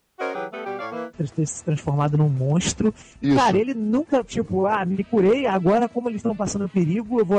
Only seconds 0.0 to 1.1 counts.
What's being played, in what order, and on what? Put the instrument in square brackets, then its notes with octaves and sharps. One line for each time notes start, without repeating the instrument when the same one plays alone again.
[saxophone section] C#4 F#4 A#4 C5 D#5
E3 F#3 G4 G#4 B4
G3 A3 B3 A4
B2 G3 G4
A2 C#5 D5 F5
E3 A#3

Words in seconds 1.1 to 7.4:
ter se transformado num monstro. Isso. Cara, ele nunca, tipo, ah, me curei, agora como eles estão passando perigo, eu vou